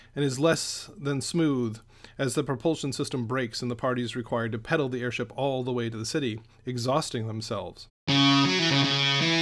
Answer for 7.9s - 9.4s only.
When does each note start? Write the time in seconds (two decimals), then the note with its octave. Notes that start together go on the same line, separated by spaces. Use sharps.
8.09 C#3
8.46 F#3
8.59 E3
8.71 C#3
8.84 C#3
9.21 E3